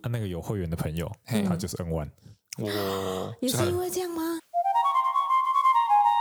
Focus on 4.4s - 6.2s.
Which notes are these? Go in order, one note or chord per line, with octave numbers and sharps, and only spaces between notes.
F5
G5
A#5
C#6
C6
C6
C#6
C6
C6
C#6
C6
A#5
G#5
A#5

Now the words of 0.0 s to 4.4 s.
他那个有会员的朋友，他就是 N one。哇，也是因为这样吗？